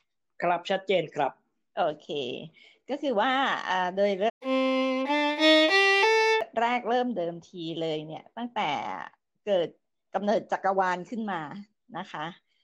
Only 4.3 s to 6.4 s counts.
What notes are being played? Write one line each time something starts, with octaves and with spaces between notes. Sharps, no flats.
C4
D4
D#4
G4
A4